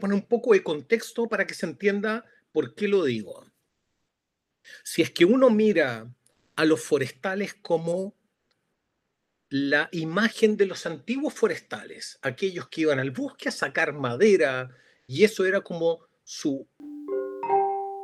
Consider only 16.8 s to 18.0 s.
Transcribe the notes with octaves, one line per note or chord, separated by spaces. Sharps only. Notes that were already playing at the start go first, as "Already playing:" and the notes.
Already playing: D4
G4 C5
A#5
G4 G5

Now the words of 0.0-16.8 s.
a poner un poco de contexto para que se entienda por qué lo digo. Si es que uno mira a los forestales como la imagen de los antiguos forestales, aquellos que iban al bosque a sacar madera, y eso era como su